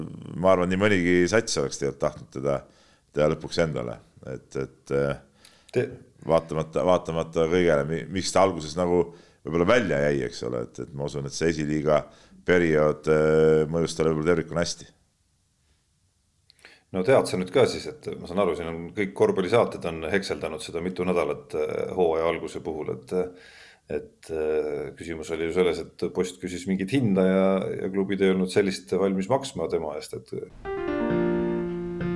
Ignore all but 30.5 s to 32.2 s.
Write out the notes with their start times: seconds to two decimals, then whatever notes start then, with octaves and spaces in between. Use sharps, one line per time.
30.65 G4
30.77 F4
30.88 D4
31.00 A#3
31.10 F3
32.01 F3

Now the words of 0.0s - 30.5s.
ma arvan, nii mõnigi sats oleks tegelikult tahtnud teda teha lõpuks endale, et, et Te vaatamata, vaatamata kõigele, miks ta alguses nagu võib-olla välja jäi, eks ole, et, et ma usun, et see esiliiga periood äh, mõjus talle võib-olla tervikuna hästi. no tead sa nüüd ka siis, et ma saan aru, siin on kõik korvpallisaated on hekseldanud seda mitu nädalat äh, hooaja alguse puhul, et et äh, küsimus oli ju selles, et post küsis mingit hinda ja, ja klubid ei olnud sellist valmis maksma tema eest, et